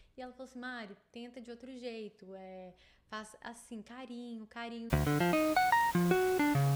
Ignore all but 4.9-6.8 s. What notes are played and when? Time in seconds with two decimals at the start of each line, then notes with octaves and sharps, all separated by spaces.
4.93 D2
5.07 D3
5.20 F3
5.33 D#4
5.57 F#5
5.72 A#5
5.95 F3
6.11 F#4
6.39 D4
6.55 C#3